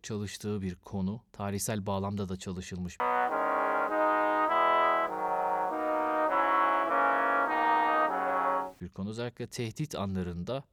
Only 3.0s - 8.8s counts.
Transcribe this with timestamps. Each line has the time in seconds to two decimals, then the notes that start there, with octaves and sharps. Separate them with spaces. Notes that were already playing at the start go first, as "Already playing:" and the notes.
Already playing: B2 F#3 B3
3.28 E2 D#3 G#3 C#4
3.87 B2 G#3 D#4
4.47 E2 B2 G#3 B3 E4
5.07 G#2 D#3 F#3
5.68 B2 A#3 D#4
6.26 G#2 F#3 C#4 E4
6.86 G#2 E3 A#3 C#4
7.46 C#2 B2 A#3 D#4
8.06 D#2 C#3 F#3 C#4